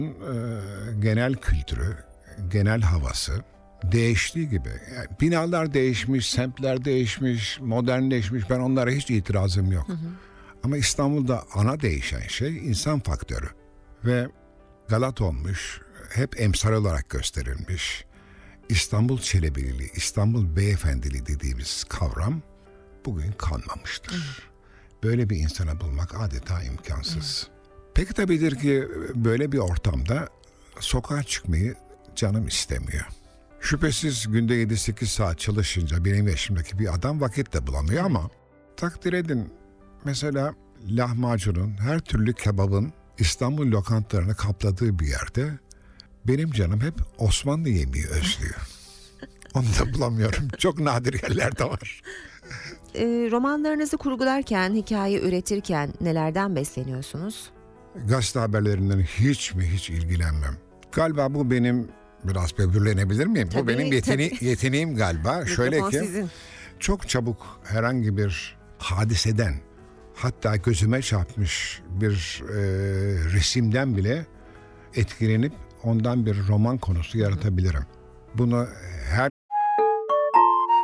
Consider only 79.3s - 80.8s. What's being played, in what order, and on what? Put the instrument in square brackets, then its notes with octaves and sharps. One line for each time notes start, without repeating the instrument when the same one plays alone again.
[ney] G#5
[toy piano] A4
[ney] D5 [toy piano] C#6
[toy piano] F4 A5 A#5 [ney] C6
[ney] A#5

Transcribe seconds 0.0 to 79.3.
e, genel kültürü, genel havası değiştiği gibi. Yani binalar değişmiş, semtler değişmiş, modernleşmiş. Ben onlara hiç itirazım yok. Ama İstanbul'da ana değişen şey insan faktörü. Ve Galat olmuş, hep emsal olarak gösterilmiş. İstanbul Çelebililiği, İstanbul Beyefendiliği dediğimiz kavram bugün kalmamıştır. Böyle bir insana bulmak adeta imkansız. Peki tabidir ki böyle bir ortamda sokağa çıkmayı canım istemiyor. Şüphesiz günde 7-8 saat çalışınca benim yaşımdaki bir adam vakit de bulamıyor ama takdir edin mesela lahmacunun her türlü kebabın İstanbul lokantalarını kapladığı bir yerde benim canım hep Osmanlı yemeği özlüyor. Onu da bulamıyorum. Çok nadir yerlerde var. E, romanlarınızı kurgularken, hikaye üretirken nelerden besleniyorsunuz? Gazete haberlerinden hiç mi hiç ilgilenmem. Galiba bu benim biraz böbürlenebilir miyim? Tabii, bu benim yetene- yeteneğim galiba. Şöyle ki sizin. çok çabuk herhangi bir hadiseden hatta gözüme çarpmış bir e, resimden bile etkilenip ondan bir roman konusu yaratabilirim. Bunu her